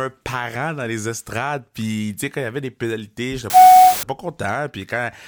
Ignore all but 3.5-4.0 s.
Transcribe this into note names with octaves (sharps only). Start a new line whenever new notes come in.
F#5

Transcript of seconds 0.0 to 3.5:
un parent dans les estrades. Puis, tu sais, quand il y avait des pénalités, j'étais